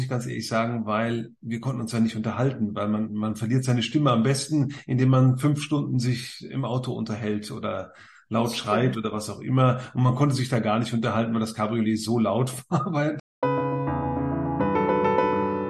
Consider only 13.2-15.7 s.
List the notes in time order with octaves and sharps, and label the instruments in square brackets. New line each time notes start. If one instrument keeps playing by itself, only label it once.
[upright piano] C#3 B4
C#3
C#3
E2
E2
C#3
E3
E3
G2 B4
F#3 A4
F#3 B4
G2 A4
G2 B4
G2